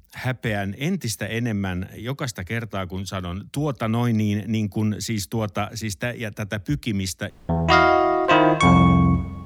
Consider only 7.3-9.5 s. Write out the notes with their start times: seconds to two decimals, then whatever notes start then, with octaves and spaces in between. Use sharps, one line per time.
7.49 E2
7.69 E4 F#4 D#5 F5
8.28 D#3 E4 F4 C5
8.61 C2 F2 C#6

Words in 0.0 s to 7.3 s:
häpeän entistä enemmän jokaista kertaa, kun sanon tuota noin niin, niin kuin siis tuota, siis tä, ja tätä pykimistä,